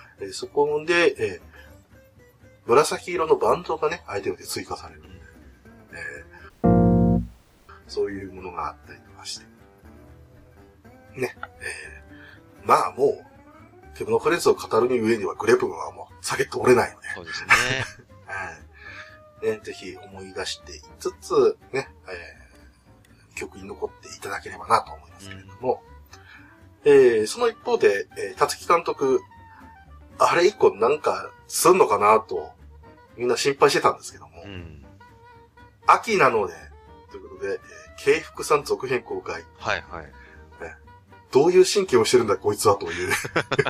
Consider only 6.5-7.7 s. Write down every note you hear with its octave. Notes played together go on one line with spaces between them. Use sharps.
A#1 G#2 F3 A#3